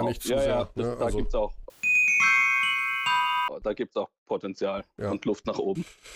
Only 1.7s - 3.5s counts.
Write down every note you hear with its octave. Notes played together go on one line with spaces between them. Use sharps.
D#7
D7
C#7
C#6 E6 G6 C7
F#7
B5 D#6 G6 F7